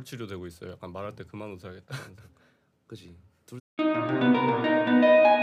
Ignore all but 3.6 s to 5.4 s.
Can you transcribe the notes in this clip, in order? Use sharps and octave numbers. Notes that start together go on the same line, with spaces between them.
D#4
A#2
C3
B3
A#4
A#2
D#4
B3
D#5
G#5